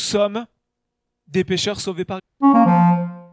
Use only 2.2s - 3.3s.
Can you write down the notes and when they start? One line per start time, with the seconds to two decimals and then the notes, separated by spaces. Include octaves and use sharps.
2.43 C#4
2.54 A#3
2.66 F3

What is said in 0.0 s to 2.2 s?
sommes des pécheurs sauvés par